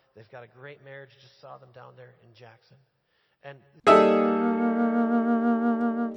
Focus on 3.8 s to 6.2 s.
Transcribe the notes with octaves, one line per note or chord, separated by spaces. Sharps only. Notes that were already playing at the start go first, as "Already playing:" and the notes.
G3 A#3 D#4 G#4 A4 E5